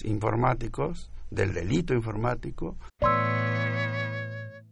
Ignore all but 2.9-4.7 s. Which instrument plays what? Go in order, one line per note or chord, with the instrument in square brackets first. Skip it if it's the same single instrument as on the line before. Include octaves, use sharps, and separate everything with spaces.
[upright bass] A2 [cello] E3 B3 [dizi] C#5 [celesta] D5 C6 E6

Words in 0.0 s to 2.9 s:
informáticos, del delito informático,